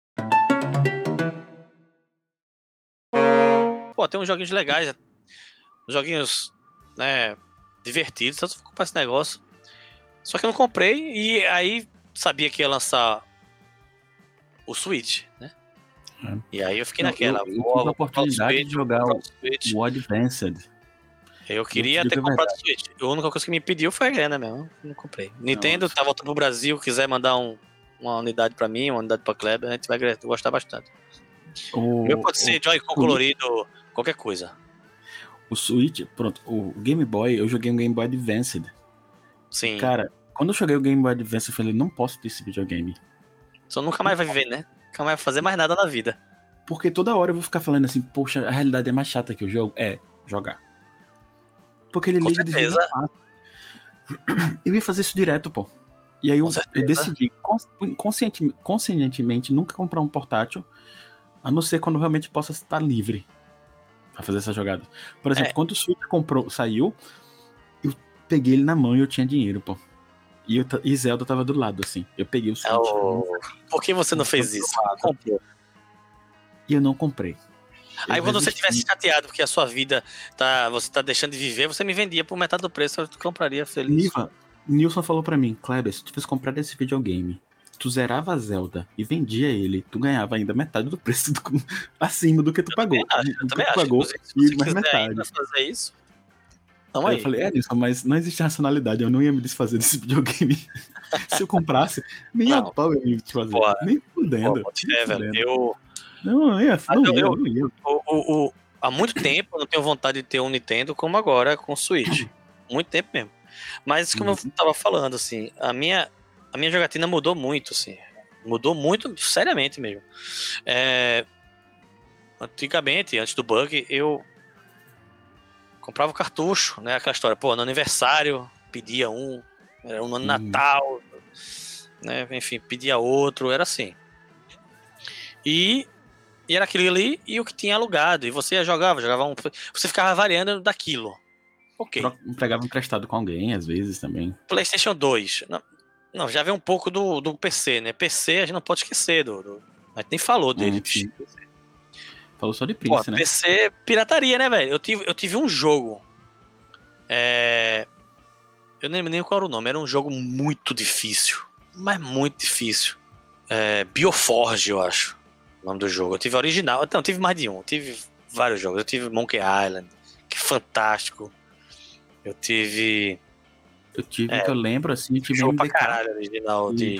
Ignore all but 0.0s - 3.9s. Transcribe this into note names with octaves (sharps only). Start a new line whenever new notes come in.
A2
A5
C#4
C#2
C#3
G4
D#2
E3
C#3 A#3